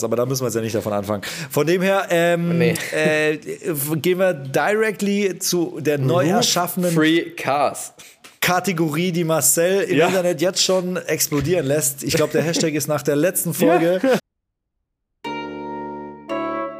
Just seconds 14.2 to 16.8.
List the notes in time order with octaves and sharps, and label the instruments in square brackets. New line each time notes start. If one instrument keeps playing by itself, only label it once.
[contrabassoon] D2 [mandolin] A#4
[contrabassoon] D2 [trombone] E4 [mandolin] C#5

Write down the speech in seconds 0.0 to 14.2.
Aber da müssen wir jetzt ja nicht davon anfangen. Von dem her ähm, Nee. äh, gehen wir directly zu der neu erschaffenen Free Cars. Kategorie, die Marcel im Ja. Internet jetzt schon explodieren lässt. Ich glaube, der Hashtag ist nach der letzten Folge